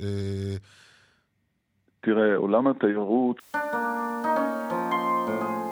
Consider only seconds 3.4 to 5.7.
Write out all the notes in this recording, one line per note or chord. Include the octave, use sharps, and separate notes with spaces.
D4
A#3
D#4
C#4
F3
C6
A2
G#4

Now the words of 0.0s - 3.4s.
אה, תראה, עולם התיירות